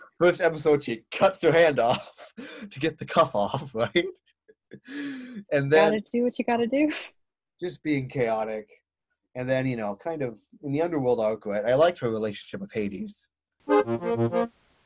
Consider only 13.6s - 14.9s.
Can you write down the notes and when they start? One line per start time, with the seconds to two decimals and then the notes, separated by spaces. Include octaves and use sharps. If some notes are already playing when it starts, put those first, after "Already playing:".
13.69 D4 G#4 C5
13.85 A#2
14.00 F3 A#3
14.16 A#2
14.31 F3 A#3